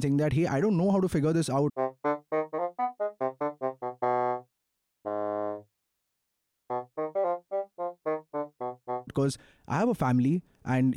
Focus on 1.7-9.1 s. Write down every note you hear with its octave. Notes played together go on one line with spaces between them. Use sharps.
C3
D3
D#3
D#3
F3
B3
G#3
C3
D3
C3
B2
B2
G#2
B2
D#3
G3
F3
G3
F3
D#3
D3
B2
B2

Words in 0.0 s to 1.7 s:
saying that hey i don't know how to figure this out